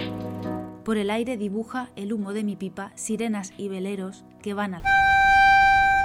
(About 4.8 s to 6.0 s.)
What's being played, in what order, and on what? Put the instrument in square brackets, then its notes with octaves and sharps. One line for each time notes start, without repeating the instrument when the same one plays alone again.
[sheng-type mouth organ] G5